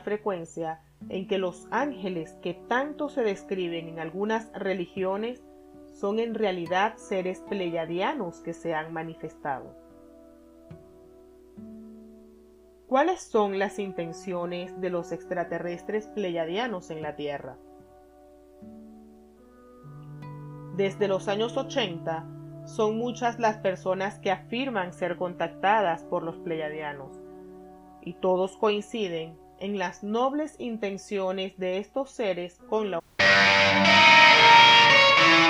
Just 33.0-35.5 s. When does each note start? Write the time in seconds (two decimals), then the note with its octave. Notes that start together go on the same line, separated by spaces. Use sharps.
33.20 G2
33.86 D#4 E4
34.29 D4 A#4
34.90 C#5
35.17 E3 E4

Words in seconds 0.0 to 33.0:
frecuencia en que los ángeles que tanto se describen en algunas religiones son en realidad seres pleiadianos que se han manifestado. ¿Cuáles son las intenciones de los extraterrestres pleiadianos en la Tierra? Desde los años 80, son muchas las personas que afirman ser contactadas por los pleiadianos, y todos coinciden en las nobles intenciones de estos seres con la